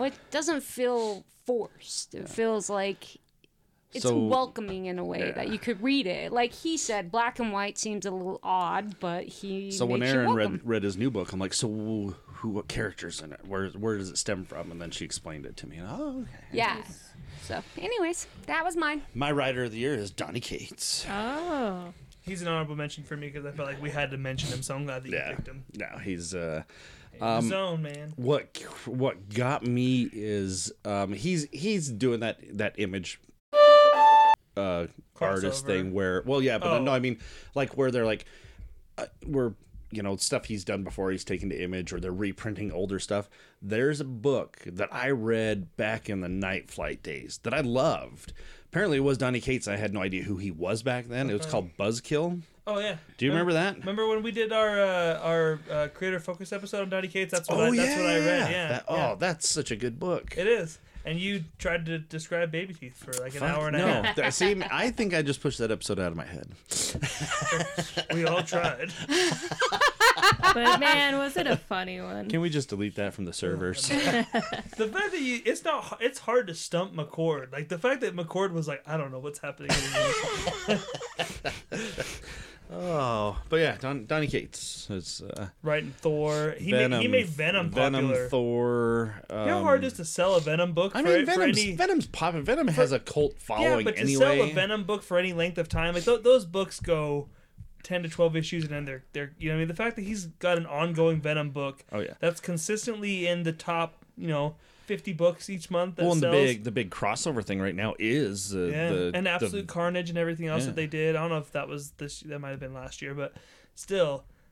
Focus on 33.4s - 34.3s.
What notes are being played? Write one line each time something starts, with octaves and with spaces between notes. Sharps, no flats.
D5
A5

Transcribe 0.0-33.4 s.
It doesn't feel forced. It feels like it's So- welcoming in a way that you could read it. Like he said, black and white seems a little odd, but he. So when makes you Aaron welcome. read read his new book, I'm like, so who, what characters in it? Where where does it stem from? And then she explained it to me. And, oh, okay. yeah. So, anyways, that was mine. My writer of the year is Donny Cates. Oh. He's an honorable mention for me because I felt like we had to mention him, so I'm glad that you Yeah. picked him. No, he's uh Um, zone, man. what what got me is um he's he's doing that that image